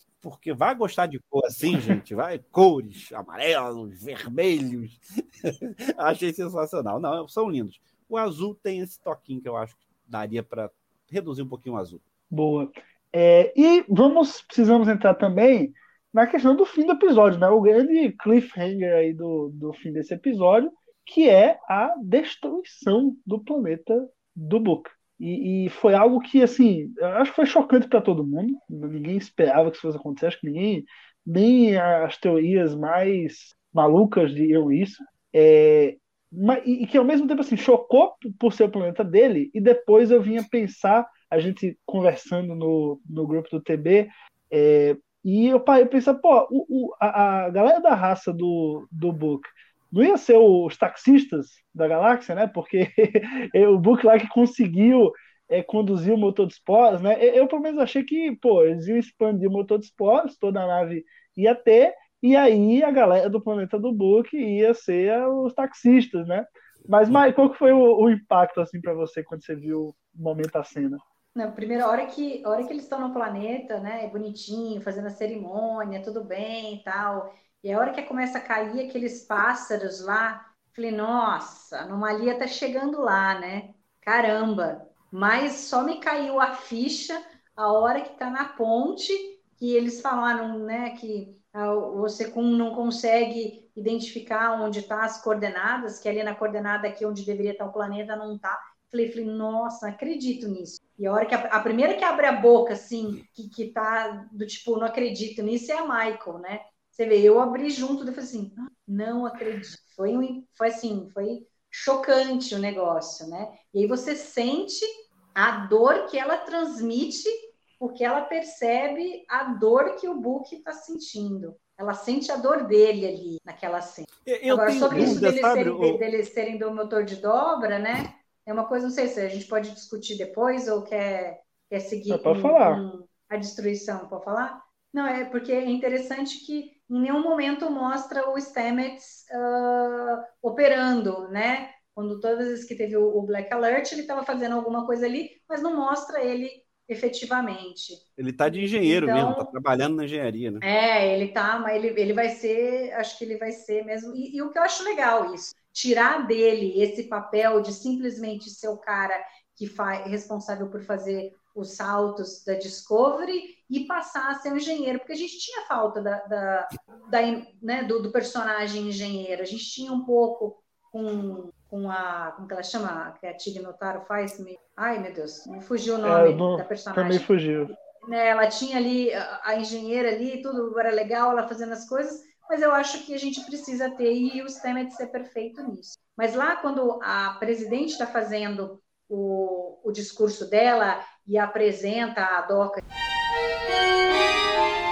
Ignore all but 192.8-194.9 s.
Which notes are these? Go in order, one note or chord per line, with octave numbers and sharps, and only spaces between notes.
G5 A#5
A#4 E5
F#4 G6 C#7
D#4 G4 G#4 D6 D#6 B6
F4 A5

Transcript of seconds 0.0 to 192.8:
Porque vai gostar de cor assim, gente, vai cores, amarelos, vermelhos. Achei sensacional. Não, são lindos. O azul tem esse toquinho que eu acho que daria para reduzir um pouquinho o azul. Boa. É, e vamos, precisamos entrar também na questão do fim do episódio, né? O grande cliffhanger aí do, do fim desse episódio, que é a destruição do planeta do Book. E, e foi algo que, assim, acho que foi chocante para todo mundo. Ninguém esperava que isso fosse acontecer. Acho que ninguém, nem as teorias mais malucas diriam isso. É, mas, e que ao mesmo tempo assim chocou por ser o planeta dele e depois eu vinha pensar a gente conversando no, no grupo do TB é, e eu parei pensar, pô, o, o, a, a, galera da raça do, do Book não ia ser os taxistas da galáxia, né? Porque o Book lá que conseguiu é, conduzir o motor de esporas, né? Eu, pelo menos achei que, pô, eles iam expandir o motor de esporas, toda a nave ia ter, e aí a galera do planeta do Book ia ser os taxistas, né? Mas, Mike, qual que foi o, o impacto, assim, para você quando você viu o momento da cena? Não, primeiro, a hora que, hora que eles estão no planeta, né, bonitinho, fazendo a cerimônia, tudo bem e tal, e a hora que começa a cair aqueles pássaros lá, falei, nossa, a anomalia tá chegando lá, né? Caramba! Mas só me caiu a ficha a hora que tá na ponte, que eles falaram, né, que ah, você não consegue identificar onde está as coordenadas, que ali na coordenada aqui onde deveria estar o planeta não está. Falei, falei, nossa, acredito nisso. E a hora que a, a, primeira que abre a boca, assim, que, que tá do tipo, não acredito nisso, é a Michael, né? Você vê, eu abri junto, eu falei assim, ah, não acredito. Foi, um, foi assim, foi chocante o negócio, né? E aí você sente a dor que ela transmite, porque ela percebe a dor que o Book está sentindo. Ela sente a dor dele ali naquela cena. Eu Agora, sobre isso deles serem, deles serem do motor de dobra, né? É uma coisa, não sei se a gente pode discutir depois ou quer, quer seguir com, com, a destruição. Pode falar? Não, é porque é interessante que em nenhum momento mostra o Stamets uh, operando, né? Quando todas as vezes que teve o, o Black Alert, ele estava fazendo alguma coisa ali, mas não mostra ele efetivamente. Ele está de engenheiro então, mesmo, está trabalhando na engenharia, né? É, ele tá, mas ele, ele vai ser, acho que ele vai ser mesmo. E, e o que eu acho legal isso, tirar dele esse papel de simplesmente ser o cara que faz responsável por fazer os saltos da Discovery e passar a ser um engenheiro, porque a gente tinha falta da, da, da né, do, do, personagem engenheiro, a gente tinha um pouco com, com a, como que ela chama, que a Tig Notaro faz, me, ai meu Deus, me fugiu o é, nome é, não, da personagem. Também fugiu. Né, ela tinha ali, a, a engenheira ali, tudo era legal, ela fazendo as coisas, mas eu acho que a gente precisa ter, e o Stamets ser perfeito nisso. Mas lá, quando a presidente está fazendo o, o, discurso dela e apresenta a doca